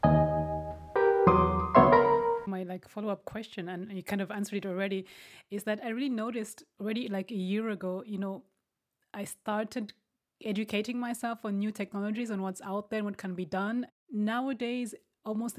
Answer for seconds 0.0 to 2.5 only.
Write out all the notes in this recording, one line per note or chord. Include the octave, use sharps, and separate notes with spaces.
D#2 D#5 G#5
G4 A#4 B4 G5
E2 F#3 C6 D6 D#6
D2 F#3 B3 C#5 E5 C6
A#4 A#5 B5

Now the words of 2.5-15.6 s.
my like follow-up question and you kind of answered it already is that i really noticed already like a year ago you know i started educating myself on new technologies and what's out there and what can be done. Nowadays, almost